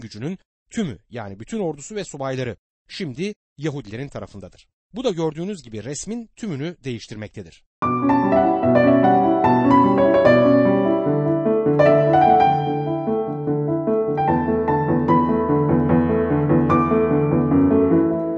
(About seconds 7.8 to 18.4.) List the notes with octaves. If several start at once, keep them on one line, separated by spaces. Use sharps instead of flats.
B2 D6
C#4
A5
G3
E5
F#5
E4
B2 E5
D5
C#4 E5
G3 F#5
E4
B2 A5
C#4
B5
G3
C#5
E4
C#5
B2 D5
C#4
G3
E4
D3
E4
A3
D3
D5
D3 E5
E4
F#5
G5
A3 F#5
G5
D3
D3
E4
A3
D3
D3
E4
A3
D3
G5
E2 A5
A3
D3 A5
E2
E2 B5
A3
D3
E2
E2
A3
D3
E2
E2 D6
A3
D3
E2
F#2
A3
E3
E4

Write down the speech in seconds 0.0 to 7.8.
gücünün tümü yani bütün ordusu ve subayları şimdi Yahudilerin tarafındadır. Bu da gördüğünüz gibi resmin tümünü değiştirmektedir.